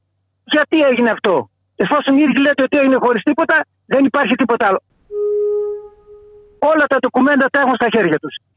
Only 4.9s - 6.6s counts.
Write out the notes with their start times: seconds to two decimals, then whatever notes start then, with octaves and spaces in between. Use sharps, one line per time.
5.11 G#4